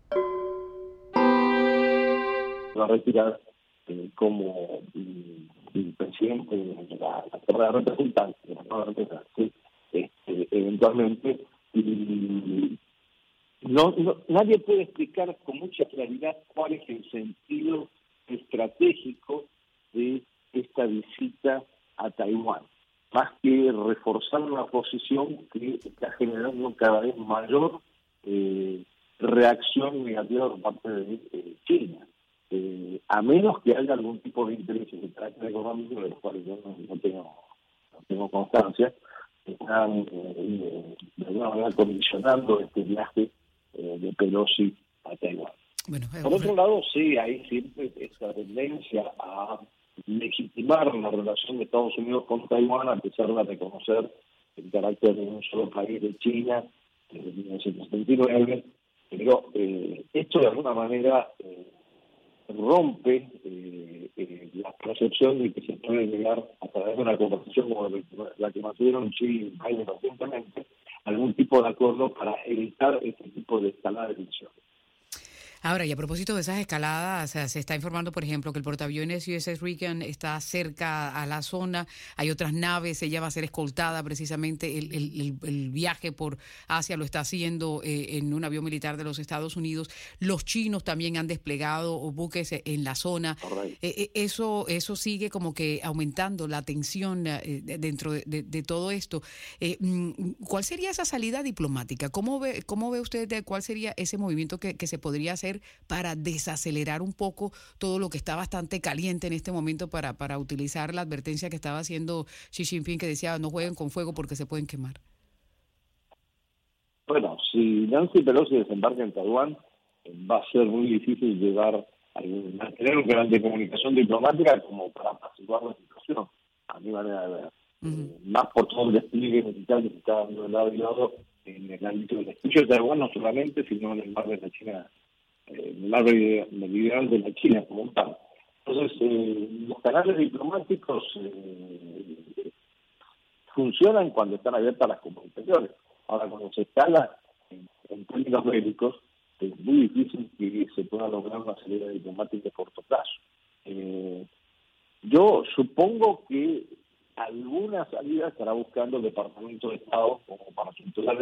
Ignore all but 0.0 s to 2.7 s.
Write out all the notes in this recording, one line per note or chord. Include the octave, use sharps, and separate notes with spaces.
F#4 D5
B3 E4 G4 C5 A5 B5